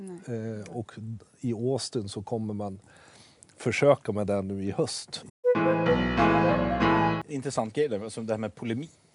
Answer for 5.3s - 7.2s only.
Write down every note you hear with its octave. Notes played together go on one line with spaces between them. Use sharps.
B4
A2 E3 G#3
C5
B1 B4
A2 E3 G#3 F5
F5
C5
B1 D5
F5
A2 E3 G#3
A5
G#5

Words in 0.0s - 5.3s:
Eh, och i Austin så kommer man försöka med det nu i höst.